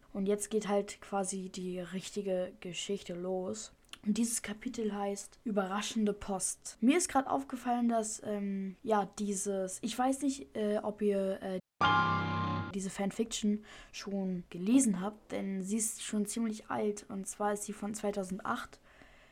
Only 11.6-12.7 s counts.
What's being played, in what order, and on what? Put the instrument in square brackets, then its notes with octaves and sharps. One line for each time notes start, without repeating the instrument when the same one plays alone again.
[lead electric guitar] G2 E3 [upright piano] G#5 F6 G7 [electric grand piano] C6 D6